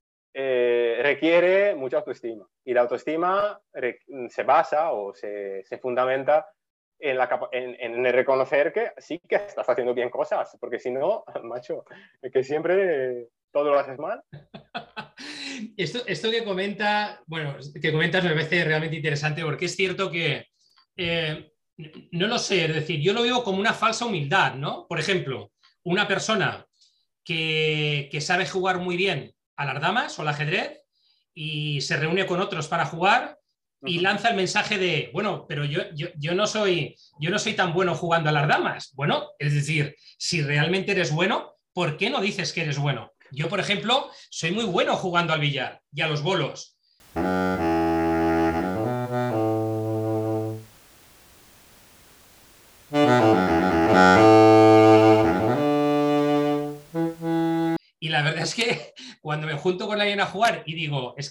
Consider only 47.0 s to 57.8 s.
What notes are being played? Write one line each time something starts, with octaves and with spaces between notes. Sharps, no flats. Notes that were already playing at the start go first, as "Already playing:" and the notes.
E2
F#2
E2
E2
F#2
A2
B2
B2
A2
D3
B2
A2
F#2
E2
F#2
E2
A2
F#2
A2
E2
F#2
A2
B2
D3
E3
E3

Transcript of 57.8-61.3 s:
Y la verdad es que cuando me junto con alguien a jugar y digo, es